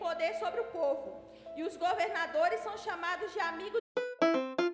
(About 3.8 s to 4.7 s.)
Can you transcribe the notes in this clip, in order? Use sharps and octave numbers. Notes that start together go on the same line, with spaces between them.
B4
E4
C4
F4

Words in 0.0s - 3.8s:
poder sobre o povo, e os governadores são chamados de amigo